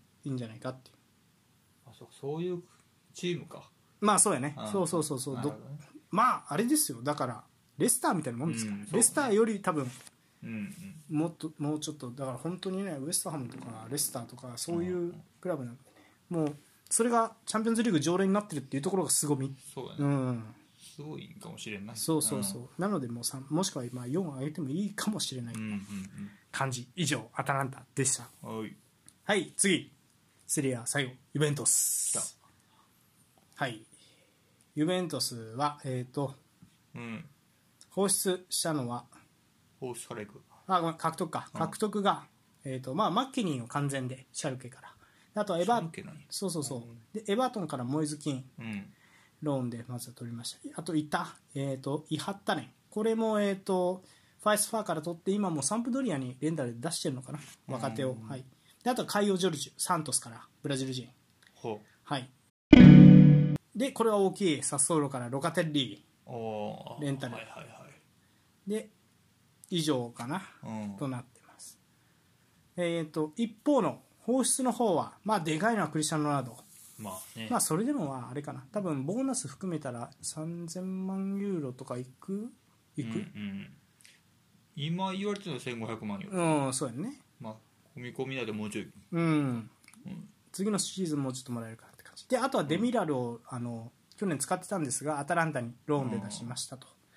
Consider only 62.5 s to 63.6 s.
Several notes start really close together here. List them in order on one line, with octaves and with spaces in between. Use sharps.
D4 B3 F#3 D3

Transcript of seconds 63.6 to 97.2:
でこれは大きいサッソーロからロカテッリーレンタル。はいはいはい。で以上かな、うん。となってます。えっ、と一方の放出の方はまあでかいのはクリスチャン・ロナウド。まあね。まあそれでもはあれかな。多分ボーナス含めたら3000万ユーロとかいく？いく？うんうん。今言われてるのは 1500万よ、うん、そうやね。まあ込み込みだでもうちょい。うん、次のシーズンもうちょっともらえるかなって感じ。であとはデミラルを、あの去年使ってたんですがアタランタにローンで出しましたと、